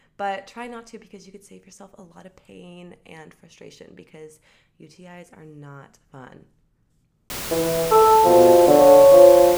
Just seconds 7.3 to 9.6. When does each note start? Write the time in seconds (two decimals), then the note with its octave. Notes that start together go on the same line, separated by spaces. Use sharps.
7.51 E3
7.91 A4
8.25 B2 F3
8.68 D3 C#5
9.12 F3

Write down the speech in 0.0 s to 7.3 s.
But try not to because you could save yourself a lot of pain and frustration because UTIs are not fun.